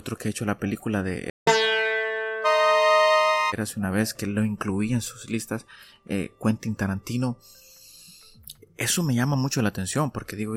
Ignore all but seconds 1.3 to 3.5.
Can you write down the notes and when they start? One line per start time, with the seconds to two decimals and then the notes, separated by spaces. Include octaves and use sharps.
1.47 A3
2.45 D#5 A#5 C6 D#6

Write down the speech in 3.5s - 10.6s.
Eras una vez, que lo incluía en sus listas, eh, Quentin Tarantino, eso me llama mucho la atención, porque digo